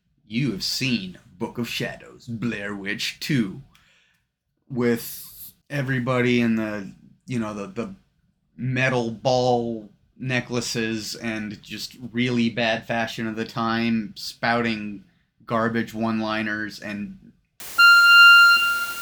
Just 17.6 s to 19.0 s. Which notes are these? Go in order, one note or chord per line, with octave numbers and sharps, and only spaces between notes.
F6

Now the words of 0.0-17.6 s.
You have seen Book of Shadows, Blair Witch 2, with everybody in the, you know, the, the metal ball necklaces and just really bad fashion of the time, spouting garbage one liners and